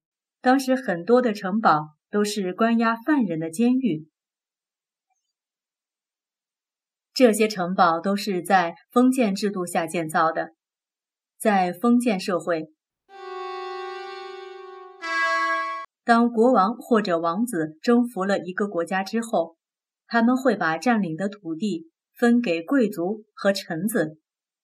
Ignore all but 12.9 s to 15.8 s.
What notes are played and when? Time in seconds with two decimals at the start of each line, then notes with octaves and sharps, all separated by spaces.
13.11 F#4 G4
15.02 E4 C#6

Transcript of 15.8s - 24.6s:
当国王或者王子征服了一个国家之后，他们会把占领的土地分给贵族和臣子，